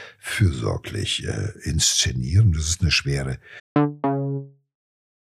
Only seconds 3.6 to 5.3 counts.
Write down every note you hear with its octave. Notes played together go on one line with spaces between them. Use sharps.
D3
C#3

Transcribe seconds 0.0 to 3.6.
fürsorglich äh, inszenieren. Das ist eine schwere